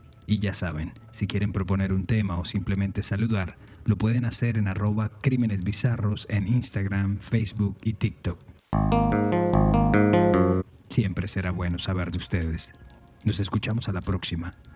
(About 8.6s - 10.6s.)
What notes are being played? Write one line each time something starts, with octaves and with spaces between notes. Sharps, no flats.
G#1
A#3
G#2
F3
G#1
A#3
G#2
F3
F#2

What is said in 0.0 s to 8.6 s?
Y ya saben, si quieren proponer un tema o simplemente saludar, lo pueden hacer en arroba Crímenes Bizarros en Instagram, Facebook y TikTok.